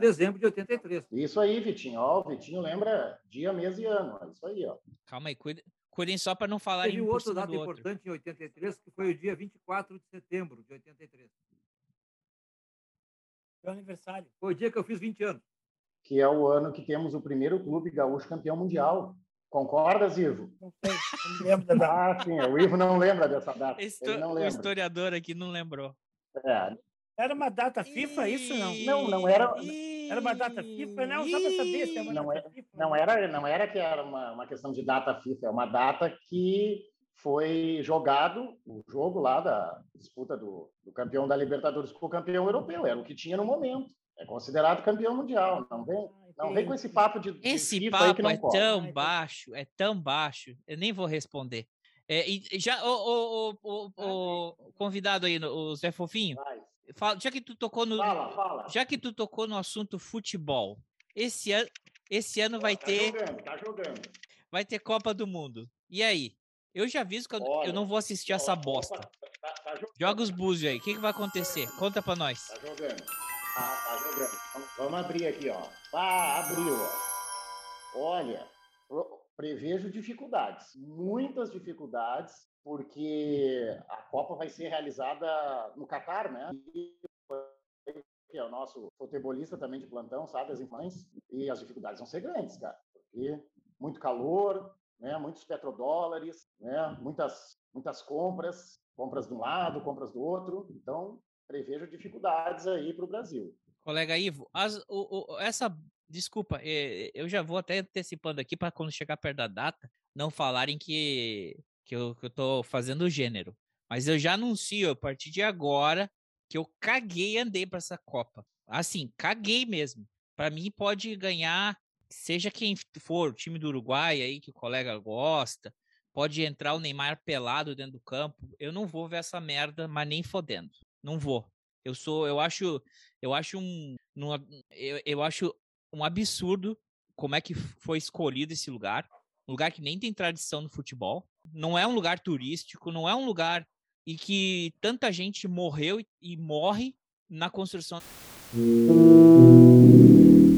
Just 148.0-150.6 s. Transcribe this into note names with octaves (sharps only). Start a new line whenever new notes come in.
A#2
E3
B2
D#1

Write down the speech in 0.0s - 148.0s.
dezembro de 83. Isso aí, Vitinho. Ó, o Vitinho lembra dia, mês e ano. É isso aí, ó. Calma aí, cuidem, cuidem só para não falarem Teve do outro. importante em 83, que foi o dia 24 de setembro de 83. É o aniversário. Foi o dia que eu fiz 20 anos. Que é o ano que temos o primeiro clube gaúcho campeão mundial. Concordas, Ivo? Não sei, não lembro da data. Ah, sim. O Ivo não lembra dessa data. Histo- Ele não o lembra. historiador aqui não lembrou. É, Era uma data FIFA, isso não? Não, não era- Era uma data FIFA? Não, só para saber se é uma Não data é- FIFA. Não era, não era que era uma, uma questão de data FIFA, é uma data que foi jogado o jogo lá da disputa do, do campeão da Libertadores com o campeão europeu, era o que tinha no momento. É considerado campeão mundial. Não vem, não vem com esse papo de, de Esse que papo não é pode. tão Ai, baixo, é tão baixo, eu nem vou responder. É, e já, o, o, o, o- o convidado aí, o Zé Fofinho, fala- já que tu tocou no, Fala, fala. já que tu tocou no assunto futebol, esse ano, esse ano vai Tá ter, jogando, tá jogando. vai ter Copa do Mundo. E aí? Eu já aviso que eu, Olha, eu não vou assistir essa bosta. Tá, tá jogando. Joga os búzios aí. O que, que vai acontecer? Conta pra nós. Tá jogando. Tá, tá jogando. Vamos, vamos abrir aqui, ó. Ah, abriu, ó. Olha, prevejo dificuldades, muitas dificuldades, porque a Copa vai ser realizada no Catar, né? E que é o nosso futebolista também de plantão, sabe, as informações, e as dificuldades vão ser grandes, cara, porque muito calor, né? muitos petrodólares, né? muitas, muitas compras, compras de um lado, compras do outro. Então, prevejo dificuldades aí para o Brasil. Colega Ivo, as, o, o, essa. Desculpa, é, eu já vou até antecipando aqui para quando chegar perto da data, não falarem que, que, eu, tô fazendo gênero. Mas eu já anuncio a partir de agora que eu caguei e andei para essa Copa. Assim, caguei mesmo. Para mim, pode ganhar, seja quem for, o time do Uruguai aí, que o colega gosta, pode entrar o Neymar pelado dentro do campo. Eu não vou ver essa merda, mas nem fodendo. Não vou. Eu sou, eu acho, eu acho um, eu, eu acho um absurdo como é que foi escolhido esse lugar. Um lugar que nem tem tradição no futebol. Não é um lugar turístico, não é um lugar e que tanta gente morreu e, e morre na construção